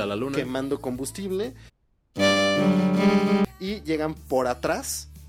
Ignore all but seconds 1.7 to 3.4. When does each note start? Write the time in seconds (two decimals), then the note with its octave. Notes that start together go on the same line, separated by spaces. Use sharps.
2.17 G2 D5
2.55 D3 F#3 G3
2.95 G3 G#3